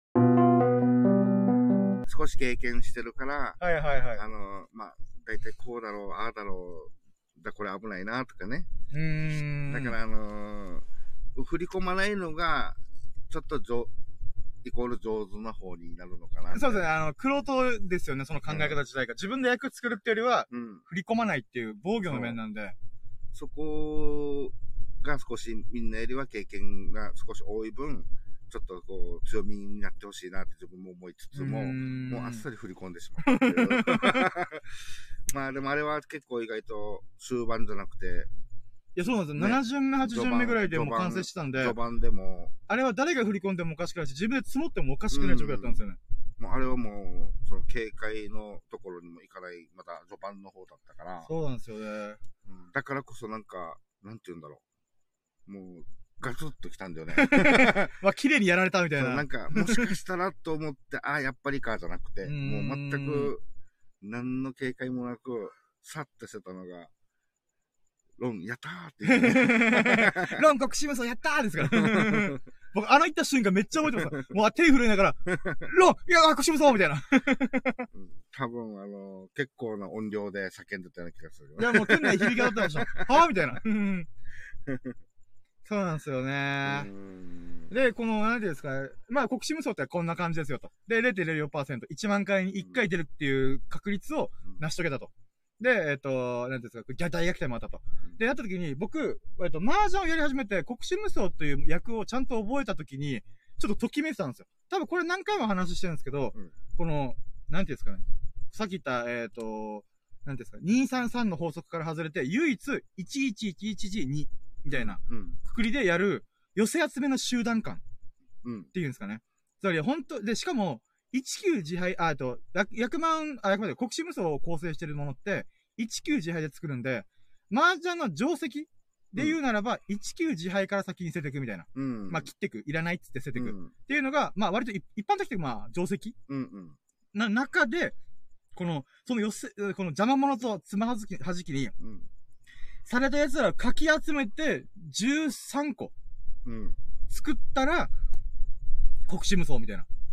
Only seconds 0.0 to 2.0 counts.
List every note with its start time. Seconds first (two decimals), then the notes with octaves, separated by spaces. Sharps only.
0.15 B2 F4
0.37 F4
0.60 B3
0.82 B3
1.05 G3
1.26 G3
1.48 B3
1.70 G3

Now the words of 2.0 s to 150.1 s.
少し経験してるから、はいはいはい。あの、まあ、大体こうだろう、ああだろう、だ、これ危ないな、とかね。うーん。だから、あのー振り込まないのが、ちょっと上、イコール上手な方になるのかな。そうですね。あの、黒人ですよね、その考え方自体が。自分で役作るってよりは、うん。振り込まないっていう防御の面なんで。そこが少しみんなよりは経験が少し多い分、ちょっとこう強みになってほしいなって自分も思いつつも、もうあっさり振り込んでしまうっていう。まあでもあれは結構意外と終盤じゃなくて、いや、そうなんですよ。ね7巡目、8巡目ぐらいでもう完成してたんで序、盤でも、あれは誰が振り込んでもおかしくないし、自分で積もってもおかしくない状況だったんですよね。もうあれはもう、その警戒のところにも行かない、また序盤の方だったから、そうなんですよね。うんだからこそなんか、なんて言うんだろう。もう、ガツッと来たんだよね。まあ、綺麗にやられたみたいな。なんか、もしかしたらと思って、あ あ、やっぱりかじゃなくて、もう全く、何の警戒もなく、さってしてたのが、ロン、やったーって言って。ロン国士無双やったーですから。僕、あの言った瞬間めっちゃ覚えてます。もう手震えながら、ロンいや、国士無双みたいな。うん多分、あの、結構な音量で叫んでたような気がするよい。や、もう店内響き渡ってました。はぁみたいな。うんそうなんですよね。うんで、この、なんていうんですか、まあ、国士無双ってこんな感じですよと。で、0.04%、1万回に1回出るっていう確率を成し遂げたと。で、えっ、と、なんですか、逆大逆転もあったと。で、やった時に、僕、えっ、と、麻雀をやり始めて、国士無双という役をちゃんと覚えた時に、ちょっとときめいてたんですよ。多分これ何回も話してるんですけど、うんこの、なんていうんですかね。さっき言った、えっ、と、なんていうんですか、233の法則から外れて、唯一、11112 みたいな、うん。くくりでやる、寄せ集めの集団感。うん。っていうんですかね。つまり、本当で、しかも、19自敗、あ、あと、役役満、あ、役満で国士無双を構成しているものって、19自敗で作るんで、麻雀の定石 で言うならば、19自敗から先に捨てていくみたいな。うん。まあ、切っていく、いらないっつって捨てていく。っうん。ていうのが、まあ、割と一一般的に、まあ、定石うん。うん。な中で、この、その寄せ、この邪魔者とつまはじき、はじきに、うん。された奴らをかき集めて、13個 うん。作ったら、国士無双みたいな。